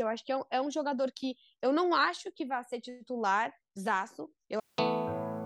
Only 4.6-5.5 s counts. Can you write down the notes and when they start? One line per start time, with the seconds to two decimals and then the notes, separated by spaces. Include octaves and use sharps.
4.78 E3 A3 B3
5.07 A2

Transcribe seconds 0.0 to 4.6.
Eu acho que é um, é um jogador que eu não acho que vai ser titular, zaço. Eu